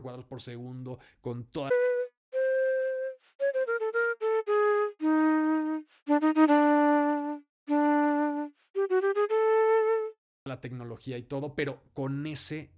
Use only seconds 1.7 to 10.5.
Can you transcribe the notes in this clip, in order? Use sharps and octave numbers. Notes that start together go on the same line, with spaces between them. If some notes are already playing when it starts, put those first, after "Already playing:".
Already playing: B4
C5
C#5
C5
A#4
A4
A#4
A4
G#4
D#4
D4
D#4
D#4
D4
D4
G4
F#4
G4
G#4
A4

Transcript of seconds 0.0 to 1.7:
cuadros por segundo, con toda